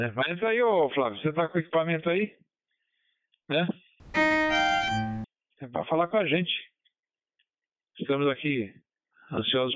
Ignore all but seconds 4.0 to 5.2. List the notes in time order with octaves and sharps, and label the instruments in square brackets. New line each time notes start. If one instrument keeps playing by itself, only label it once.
[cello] D#4
F5 G5
A2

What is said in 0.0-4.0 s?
né? Mas aí, ô Flávio, você tá com equipamento aí? Né?